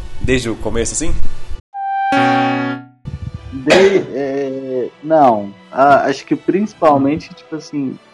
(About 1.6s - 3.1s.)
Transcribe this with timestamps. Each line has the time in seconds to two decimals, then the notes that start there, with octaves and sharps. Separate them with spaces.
1.76 G5
2.12 B2 C#4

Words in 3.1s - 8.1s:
De, é, não, acho que principalmente, tipo assim,